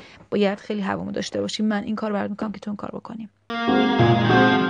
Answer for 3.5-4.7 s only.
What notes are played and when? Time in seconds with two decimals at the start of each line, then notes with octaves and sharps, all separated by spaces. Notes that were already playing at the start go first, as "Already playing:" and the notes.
Already playing: A#3
3.67 G#3 C4 F#4
3.99 A#2 G#3
4.24 D#3
4.29 F3 G#3 C4 F#4